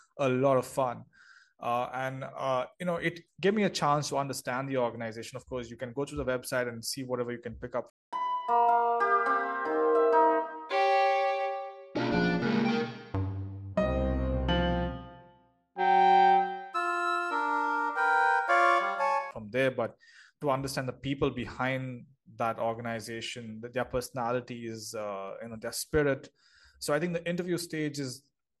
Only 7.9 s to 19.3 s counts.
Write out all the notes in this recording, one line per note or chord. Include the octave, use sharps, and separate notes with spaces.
B5
A#3
F5
G4
C4
D#3
E5
D#4
G4 C#5
B2 A#3 C#4 D4 F4 F5
D1 F3 C#4 D4 F4 G#4
C#3 G3 G#3 A#3 F6 F#6
A#4 G5
G2
C2 B2 G3 C4 D#5
F3 F#7
F#3 G5
F4 E6
D4 A#4
A#4 B4 G5
F4 C#5 D5 F5
G3
C#5 G#5 A5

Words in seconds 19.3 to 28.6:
from there but to understand the people behind that organization, their personalities, uh, you know, their spirit. So I think the interview stage is,